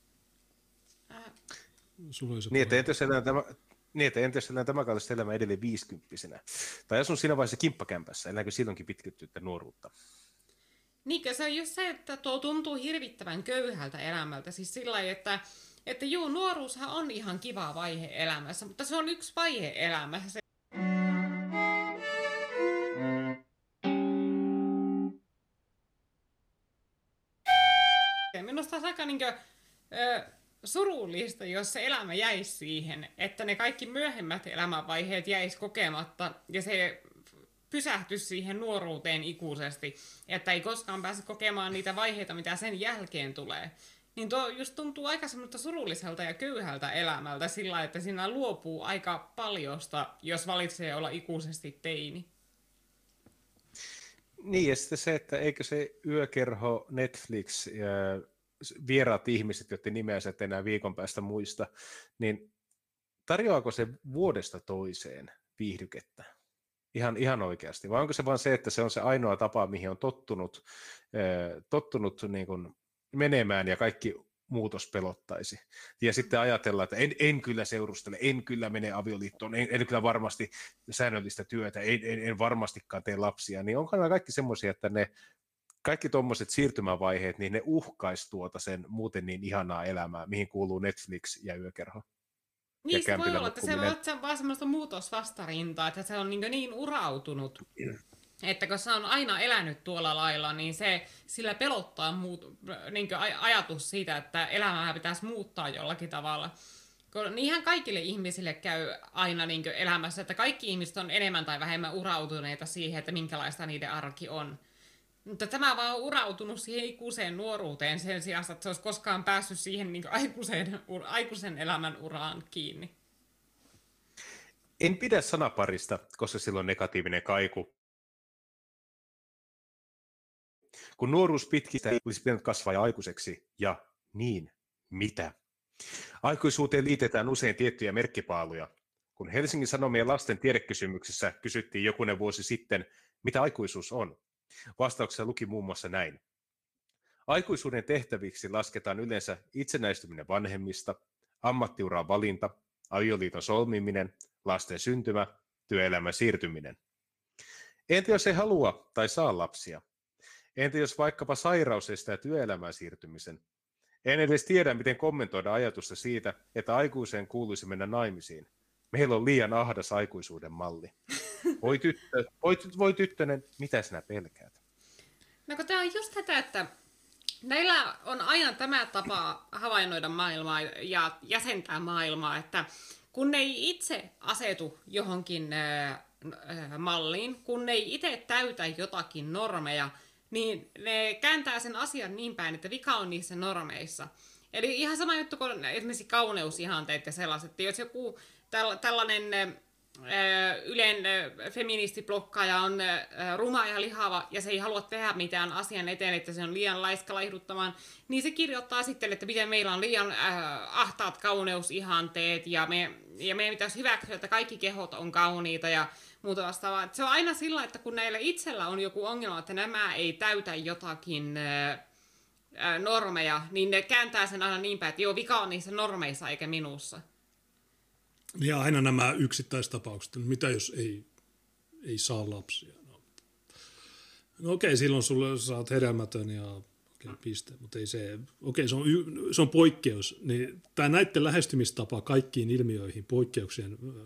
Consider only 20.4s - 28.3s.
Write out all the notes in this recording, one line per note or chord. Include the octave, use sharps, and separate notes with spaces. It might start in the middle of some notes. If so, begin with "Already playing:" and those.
F#3 D4
E4 G#4
A4 D5
F4 B4
C3
G3 C#4
F#5 G5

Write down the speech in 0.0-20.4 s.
Äh. Sulla niin, että entäs tämä, niin, että entäs elää tämä kaltaista elämä edelleen viisikymppisenä? Tai asun siinä vaiheessa kimppakämpässä, elääkö silloinkin pitkittynyttä nuoruutta? Niinkö se on just se, että tuo tuntuu hirvittävän köyhältä elämältä. Siis sillä lailla, että, että juu, nuoruushan on ihan kiva vaihe elämässä, mutta se on yksi vaihe elämässä.